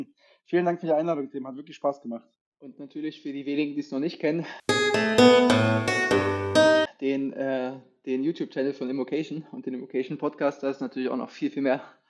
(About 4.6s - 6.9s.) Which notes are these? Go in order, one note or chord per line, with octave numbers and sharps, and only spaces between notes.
G#4
A3
B3
A2
F#4
G2
D#4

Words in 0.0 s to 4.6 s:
Vielen Dank für die Einladung, Tim. Hat wirklich Spaß gemacht. Und natürlich für die wenigen, die es noch nicht kennen,